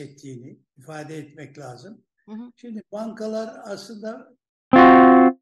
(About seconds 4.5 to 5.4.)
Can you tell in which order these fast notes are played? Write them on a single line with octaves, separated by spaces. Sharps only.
C4 F4 F#4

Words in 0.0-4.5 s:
ettiğini ifade etmek lazım. Hı hı. Şimdi bankalar aslında